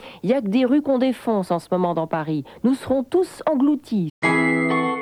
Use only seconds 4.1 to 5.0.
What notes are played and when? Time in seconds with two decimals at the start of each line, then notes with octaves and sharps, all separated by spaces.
4.23 E3 C4 G#4 B4 E5 C7 C#7
4.70 A4 F#5 C#6